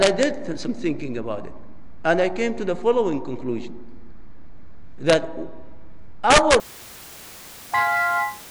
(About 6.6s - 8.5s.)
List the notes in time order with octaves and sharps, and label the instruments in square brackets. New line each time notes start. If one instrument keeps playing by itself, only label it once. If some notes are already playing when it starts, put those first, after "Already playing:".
[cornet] F5 [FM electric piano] G#5 C6 B6